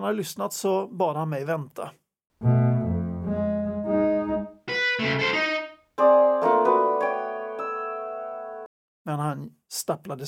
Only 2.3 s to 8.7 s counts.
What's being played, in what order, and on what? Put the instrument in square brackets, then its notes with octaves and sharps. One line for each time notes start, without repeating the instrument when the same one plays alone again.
[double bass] B2 A3
F2
G#3
G#3 D#4
[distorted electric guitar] B4
C#3 A3
A4 C5
D#4
[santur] C4 G#4 D5
A3 A#3 D4 F4
B3 F#4 B4
C#5 G5
E6